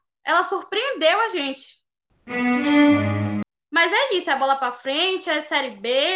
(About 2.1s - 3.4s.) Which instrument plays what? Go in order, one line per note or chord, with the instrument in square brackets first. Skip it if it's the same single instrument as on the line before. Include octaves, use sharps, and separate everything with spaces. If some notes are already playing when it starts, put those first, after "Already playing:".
[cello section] B3
D4
G#2